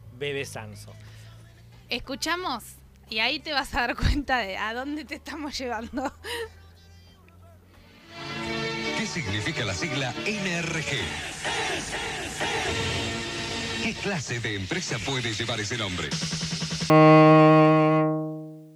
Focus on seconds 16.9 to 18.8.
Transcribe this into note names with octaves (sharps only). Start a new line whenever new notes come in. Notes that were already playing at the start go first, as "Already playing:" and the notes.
Already playing: D#3